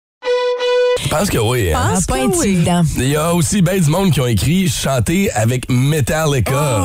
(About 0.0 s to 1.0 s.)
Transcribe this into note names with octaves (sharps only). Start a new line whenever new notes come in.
B4
B4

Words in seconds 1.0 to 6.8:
Je pense que oui. hein. pense pas que oui. intimidant. Il y a aussi bien du monde qui ont écrit chanter avec Metallica.